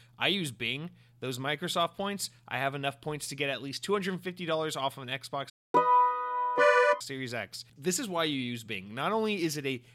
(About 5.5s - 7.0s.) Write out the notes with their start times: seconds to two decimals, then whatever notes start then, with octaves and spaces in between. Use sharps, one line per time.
5.74 B4 D#5
6.58 B4 D5 C6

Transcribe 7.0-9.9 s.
Series X. This is why you use Bing. Not only is it a